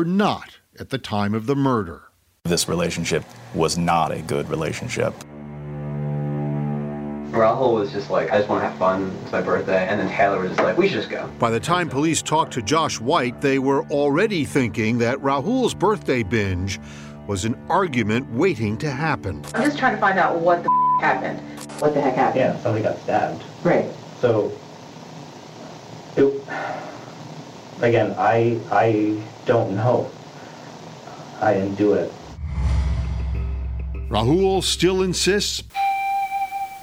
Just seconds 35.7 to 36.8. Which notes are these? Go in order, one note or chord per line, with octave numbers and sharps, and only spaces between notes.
G5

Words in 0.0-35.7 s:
not at the time of the murder. This relationship was not a good relationship. Rahul was just like, I just want to have fun. It's my birthday. And then Taylor was just like, we should just go. By the time police talked to Josh White, they were already thinking that Rahul's birthday binge was an argument waiting to happen. I'm just trying to find out what the f- happened. What the heck happened? Yeah, somebody got stabbed. Right. So, it, again, I I don't know. I didn't do it. Rahul still insists